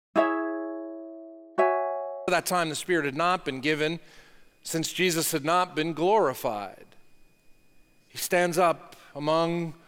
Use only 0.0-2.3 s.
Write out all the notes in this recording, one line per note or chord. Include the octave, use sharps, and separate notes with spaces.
E4 G#4 C#5 E5
F#4 C#5 E5 G#5